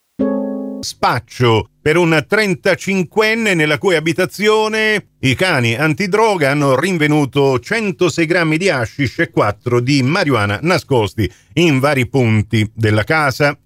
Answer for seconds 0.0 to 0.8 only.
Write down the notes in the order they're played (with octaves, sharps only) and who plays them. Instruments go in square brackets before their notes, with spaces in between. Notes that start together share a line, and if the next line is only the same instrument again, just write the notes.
[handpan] G#3 C4 G#4 A4 C#5